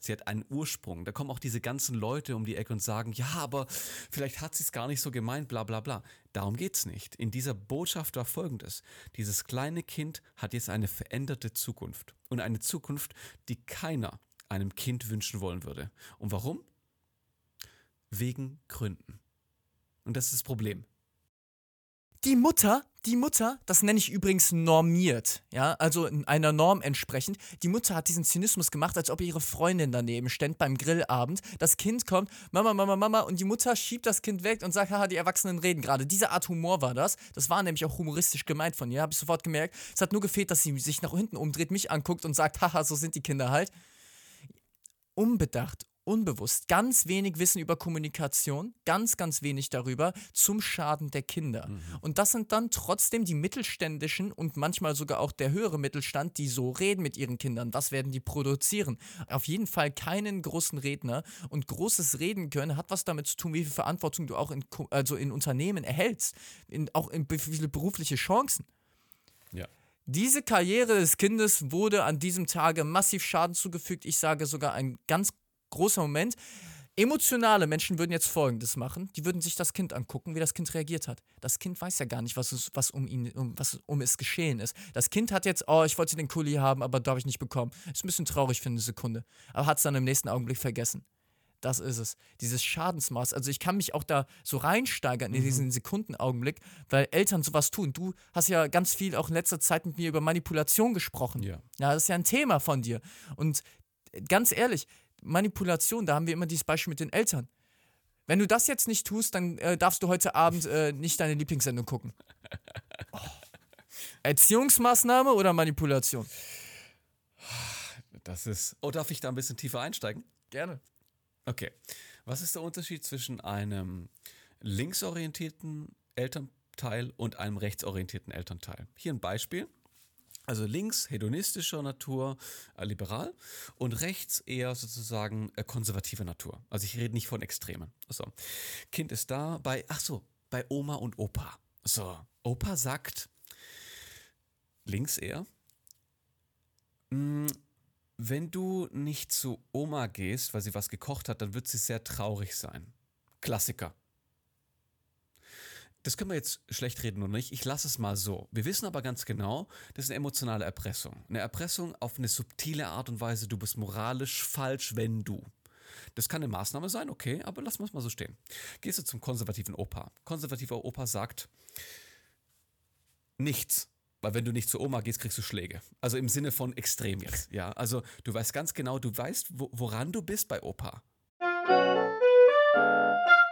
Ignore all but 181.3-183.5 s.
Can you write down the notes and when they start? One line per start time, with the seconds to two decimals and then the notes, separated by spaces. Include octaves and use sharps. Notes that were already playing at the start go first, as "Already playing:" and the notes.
181.42 F4
181.64 F4
181.68 B2 F#3 C#4 F#4
181.95 A4
182.21 B4
182.47 D5
182.74 D3 G#3 B3 F5
183.26 F5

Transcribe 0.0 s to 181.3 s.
Sie hat einen Ursprung. Da kommen auch diese ganzen Leute um die Ecke und sagen, ja, aber vielleicht hat sie es gar nicht so gemeint, bla bla bla. Darum geht es nicht. In dieser Botschaft war folgendes. Dieses kleine Kind hat jetzt eine veränderte Zukunft. Und eine Zukunft, die keiner einem Kind wünschen wollen würde. Und warum? Wegen Gründen. Und das ist das Problem. Die Mutter, die Mutter, das nenne ich übrigens normiert, ja, also in einer Norm entsprechend. Die Mutter hat diesen Zynismus gemacht, als ob ihre Freundin daneben stand beim Grillabend. Das Kind kommt, Mama, Mama, Mama, und die Mutter schiebt das Kind weg und sagt, haha, die Erwachsenen reden gerade. Diese Art Humor war das. Das war nämlich auch humoristisch gemeint von ihr, habe ich sofort gemerkt. Es hat nur gefehlt, dass sie sich nach hinten umdreht, mich anguckt und sagt, haha, so sind die Kinder halt. Unbedacht, unbewusst ganz wenig Wissen über Kommunikation, ganz, ganz wenig darüber, zum Schaden der Kinder. Mhm. Und das sind dann trotzdem die mittelständischen und manchmal sogar auch der höhere Mittelstand, die so reden mit ihren Kindern. Was werden die produzieren? Auf jeden Fall keinen großen Redner. Und großes Reden können hat was damit zu tun, wie viel Verantwortung du auch in, also in Unternehmen erhältst, in, auch in wie viele berufliche Chancen. Ja. Diese Karriere des Kindes wurde an diesem Tage massiv Schaden zugefügt. Ich sage sogar ein ganz großer Moment. Emotionale Menschen würden jetzt Folgendes machen. Die würden sich das Kind angucken, wie das Kind reagiert hat. Das Kind weiß ja gar nicht, was, es, was, um, ihn, um, was um es geschehen ist. Das Kind hat jetzt, oh, ich wollte den Kuli haben, aber da habe ich nicht bekommen. Ist ein bisschen traurig für eine Sekunde. Aber hat es dann im nächsten Augenblick vergessen. Das ist es. Dieses Schadensmaß. Also ich kann mich auch da so reinsteigern in mhm. diesen Sekundenaugenblick, weil Eltern sowas tun. Du hast ja ganz viel auch in letzter Zeit mit mir über Manipulation gesprochen. Ja. Ja, das ist ja ein Thema von dir. Und ganz ehrlich, Manipulation, da haben wir immer dieses Beispiel mit den Eltern. Wenn du das jetzt nicht tust, dann äh, darfst du heute Abend äh, nicht deine Lieblingssendung gucken. Oh. Erziehungsmaßnahme oder Manipulation? Das ist. Oh, darf ich da ein bisschen tiefer einsteigen? Gerne. Okay. Was ist der Unterschied zwischen einem linksorientierten Elternteil und einem rechtsorientierten Elternteil? Hier ein Beispiel. Also links hedonistischer Natur, äh, liberal und rechts eher sozusagen äh, konservative Natur. Also ich rede nicht von Extremen. So. Kind ist da bei, ach so, bei Oma und Opa. So, Opa sagt, links eher, mh, hm, wenn du nicht zu Oma gehst, weil sie was gekocht hat, dann wird sie sehr traurig sein. Klassiker das können wir jetzt schlecht reden oder nicht. Ich lasse es mal so. Wir wissen aber ganz genau, das ist eine emotionale Erpressung. Eine Erpressung auf eine subtile Art und Weise. Du bist moralisch falsch, wenn du. Das kann eine Maßnahme sein, okay, aber lassen wir es mal so stehen. Gehst du zum konservativen Opa. Konservativer Opa sagt nichts. Weil wenn du nicht zur Oma gehst, kriegst du Schläge. Also im Sinne von extrem jetzt. Ja, also du weißt ganz genau, du weißt, woran du bist bei Opa.